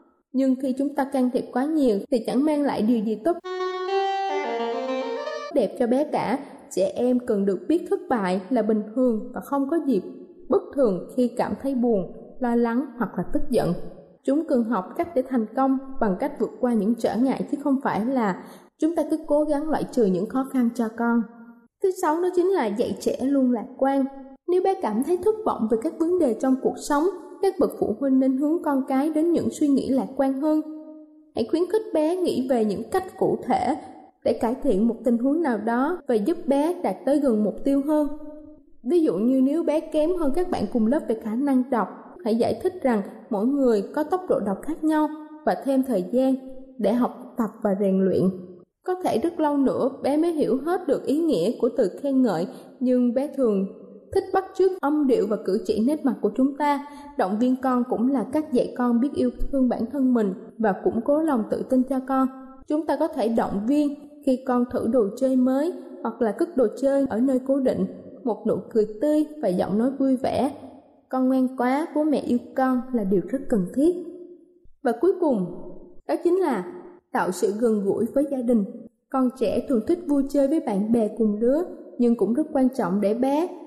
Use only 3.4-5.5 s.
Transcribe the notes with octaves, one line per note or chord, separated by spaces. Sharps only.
F#4
F#4
F#4
G4
D4
A#3
A#3
C4
C4
A#4
D5
D#5
D5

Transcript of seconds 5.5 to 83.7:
đẹp cho bé cả. Trẻ em cần được biết thất bại là bình thường và không có gì bất thường khi cảm thấy buồn, lo lắng hoặc là tức giận. Chúng cần học cách để thành công bằng cách vượt qua những trở ngại chứ không phải là chúng ta cứ cố gắng loại trừ những khó khăn cho con. Thứ sáu đó chính là dạy trẻ luôn lạc quan. Nếu bé cảm thấy thất vọng về các vấn đề trong cuộc sống, các bậc phụ huynh nên hướng con cái đến những suy nghĩ lạc quan hơn. Hãy khuyến khích bé nghĩ về những cách cụ thể để cải thiện một tình huống nào đó và giúp bé đạt tới gần mục tiêu hơn. Ví dụ như nếu bé kém hơn các bạn cùng lớp về khả năng đọc, hãy giải thích rằng mỗi người có tốc độ đọc khác nhau và thêm thời gian để học tập và rèn luyện. Có thể rất lâu nữa bé mới hiểu hết được ý nghĩa của từ khen ngợi, nhưng bé thường thích bắt chước âm điệu và cử chỉ nét mặt của chúng ta. Động viên con cũng là cách dạy con biết yêu thương bản thân mình và củng cố lòng tự tin cho con. Chúng ta có thể động viên khi con thử đồ chơi mới hoặc là cất đồ chơi ở nơi cố định, một nụ cười tươi và giọng nói vui vẻ. Con ngoan quá, bố mẹ yêu con là điều rất cần thiết. Và cuối cùng, đó chính là tạo sự gần gũi với gia đình. Con trẻ thường thích vui chơi với bạn bè cùng lứa, nhưng cũng rất quan trọng để bé